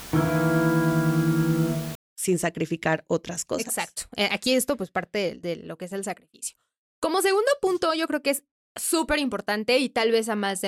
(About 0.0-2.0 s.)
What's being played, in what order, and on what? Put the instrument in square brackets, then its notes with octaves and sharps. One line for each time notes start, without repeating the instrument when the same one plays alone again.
[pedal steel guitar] D#3 E3 A#3 E4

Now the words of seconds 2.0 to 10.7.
sin sacrificar otras cosas. Exacto. Eh, aquí esto pues parte de, lo que es el sacrificio. Como segundo punto, yo creo que es súper importante y tal vez a más de